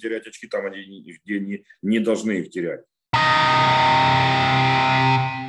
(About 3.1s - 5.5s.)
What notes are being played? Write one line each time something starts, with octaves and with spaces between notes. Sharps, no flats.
C3 D#5